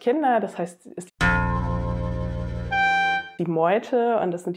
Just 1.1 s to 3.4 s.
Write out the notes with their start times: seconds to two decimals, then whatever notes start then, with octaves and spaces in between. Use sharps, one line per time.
1.21 D#1 A#1 F2
2.72 G5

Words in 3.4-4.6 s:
die Meute und das sind